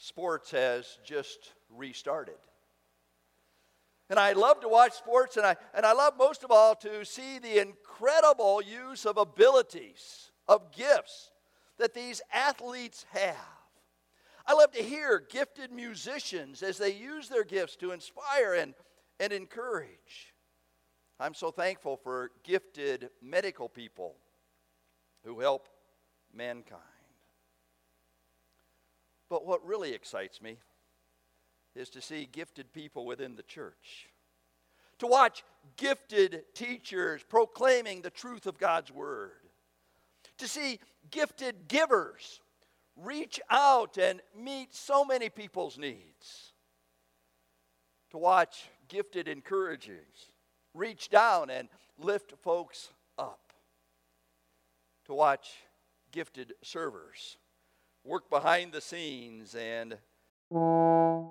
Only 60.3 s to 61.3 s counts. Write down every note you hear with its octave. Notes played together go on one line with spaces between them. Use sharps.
E3